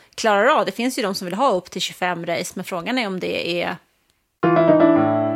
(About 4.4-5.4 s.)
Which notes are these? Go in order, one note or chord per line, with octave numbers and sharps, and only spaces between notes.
E3 F4
E4
E3 D#4
D4 E4
A2